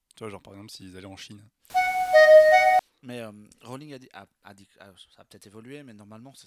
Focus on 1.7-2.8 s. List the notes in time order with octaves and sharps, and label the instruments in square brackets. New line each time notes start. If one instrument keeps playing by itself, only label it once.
[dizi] F#5
D#5
F#5